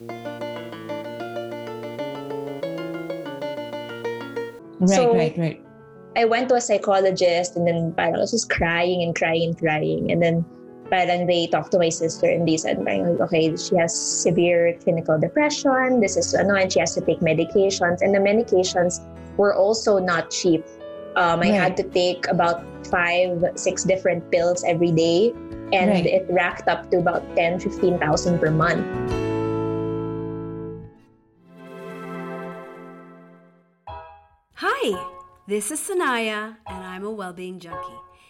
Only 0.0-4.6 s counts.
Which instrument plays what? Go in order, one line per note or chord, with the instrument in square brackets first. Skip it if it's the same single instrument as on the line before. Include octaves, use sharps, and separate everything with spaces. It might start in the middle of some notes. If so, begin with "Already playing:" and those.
Already playing: [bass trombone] A#2
[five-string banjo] F4
D4
D4
E3
[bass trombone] A2 [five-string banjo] E3
[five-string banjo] D4
[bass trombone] A#2 [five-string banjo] D4
[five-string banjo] F4
D5
D4
A4
D4
[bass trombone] C#3 [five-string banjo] D4
[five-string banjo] A4
A4
D4
[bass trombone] E3 [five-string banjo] C#5
[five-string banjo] F4
F4
C#5
[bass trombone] C#3 [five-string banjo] D4
[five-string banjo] D4
[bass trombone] A#2 [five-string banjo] D4
[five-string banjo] D4
A#4
A#4
C#4
A#4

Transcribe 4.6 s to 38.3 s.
Right, So- right, right. I went to a psychologist and then I was just crying and crying and crying. And then parang they talked to my sister and they said, parang, okay, she has severe clinical depression. This is ano, and she has to take medications. And the medications were also not cheap. Um, I Right. had to take about five, six different pills every day. and Right. it racked up to about 10 15000 per month Hi, this is Sanaya, and I'm a well-being junkie.